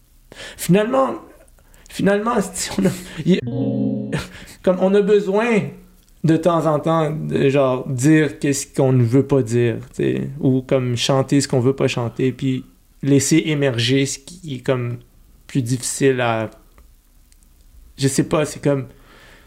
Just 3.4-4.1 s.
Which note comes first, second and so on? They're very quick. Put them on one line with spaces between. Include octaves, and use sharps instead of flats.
B2 A#3 C#4 C4 G#3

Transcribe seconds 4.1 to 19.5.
comme on a besoin de temps en temps de genre dire qu'est-ce qu'on ne veut pas dire, ou comme chanter ce qu'on veut pas chanter, puis laisser émerger ce qui est comme plus difficile à. Je sais pas, c'est comme.